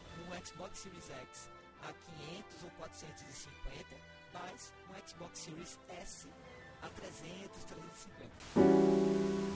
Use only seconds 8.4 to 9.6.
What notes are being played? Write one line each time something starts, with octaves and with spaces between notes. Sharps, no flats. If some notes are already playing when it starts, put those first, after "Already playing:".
E3 G3 C#4 F#4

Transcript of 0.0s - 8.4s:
um Xbox Series X a 500 ou 450 mais um Xbox Series S a 300, 350.